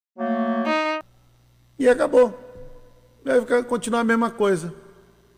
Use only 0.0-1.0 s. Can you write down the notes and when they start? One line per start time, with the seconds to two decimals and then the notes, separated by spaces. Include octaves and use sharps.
0.18 F#3 A3 A#3
0.66 D#4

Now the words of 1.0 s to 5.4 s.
e acabou. Vai ficar, continuar a mesma coisa.